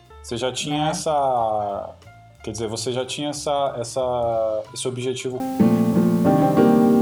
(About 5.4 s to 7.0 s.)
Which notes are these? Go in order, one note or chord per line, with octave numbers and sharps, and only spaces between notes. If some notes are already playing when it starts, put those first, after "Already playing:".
Already playing: C4
A#2 F3 A3
A#2 F3 A3
C3 D#3 G3 D4
C4
C3 D#3 G3 A#3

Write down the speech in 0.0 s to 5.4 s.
Você já tinha é. essa Quer dizer, você já tinha essa, essa, esse objetivo